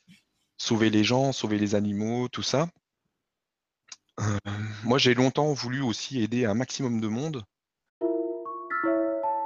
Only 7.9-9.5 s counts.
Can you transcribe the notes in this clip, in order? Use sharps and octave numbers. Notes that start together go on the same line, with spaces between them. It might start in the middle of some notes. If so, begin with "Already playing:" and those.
E4 F4 A#4 E5
C#6
E6 F6 A6 B6
E4 C#5 E5
A5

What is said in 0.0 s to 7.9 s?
sauver les gens, sauver les animaux, tout ça, moi, j'ai longtemps voulu aussi aider un maximum de monde.